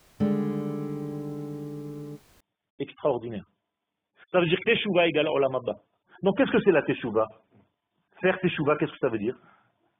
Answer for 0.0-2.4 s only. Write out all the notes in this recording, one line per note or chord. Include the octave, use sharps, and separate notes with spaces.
D3 D#3 G3 G#3